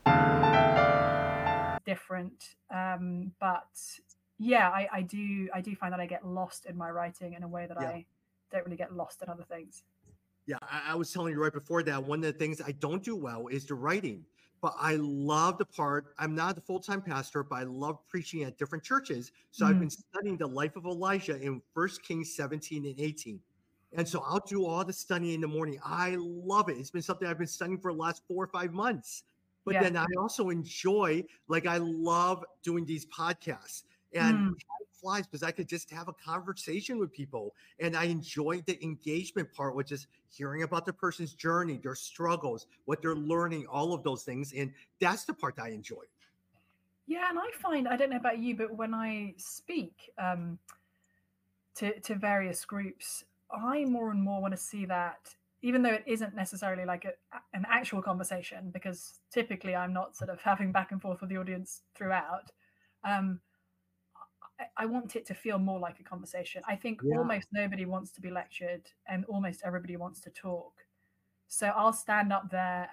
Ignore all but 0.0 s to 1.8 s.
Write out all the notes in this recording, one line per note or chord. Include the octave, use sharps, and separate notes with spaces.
F1 E2 D3 F5 A5
A5
E5 G5
D5 F5
F5 A5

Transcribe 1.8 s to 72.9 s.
different. Um, but yeah, I, I do I do find that I get lost in my writing in a way that Yeah. I don't really get lost in other things. Yeah, I, I was telling you right before that one of the things I don't do well is the writing. But I love the part. I'm not a full time pastor, but I love preaching at different churches. So I've Mhm. been studying the life of Elijah in First Kings 17 and 18. And so I'll do all the studying in the morning. I love it. It's been something I've been studying for the last four or five months. But Yeah. then I also enjoy, like, I love doing these podcasts. And Mm. time flies because I could just have a conversation with people. And I enjoy the engagement part, which is hearing about the person's journey, their struggles, what they're learning, all of those things. And that's the part that I enjoy. Yeah, and I find I don't know about you, but when I speak um, to to various groups, I more and more want to see that, even though it isn't necessarily like a, an actual conversation, because typically I'm not sort of having back and forth with the audience throughout. Um, I, want it to feel more like a conversation. I think Yeah. almost nobody wants to be lectured, and almost everybody wants to talk. So I'll stand up there